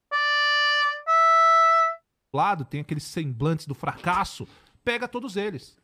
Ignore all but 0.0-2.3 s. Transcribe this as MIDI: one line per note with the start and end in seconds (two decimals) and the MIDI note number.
0.13 0.96 74
1.08 1.89 76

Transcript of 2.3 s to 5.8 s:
lado, tem aqueles semblantes do fracasso, pega todos eles.